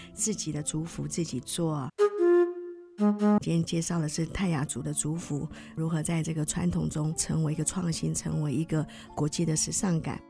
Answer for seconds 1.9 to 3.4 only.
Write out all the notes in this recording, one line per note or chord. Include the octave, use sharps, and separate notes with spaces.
G#4
F4
G#3
G#3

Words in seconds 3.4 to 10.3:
今天介绍的是泰雅族的族服如何在这个传统中成为一个创新，成为一个国际的时尚感。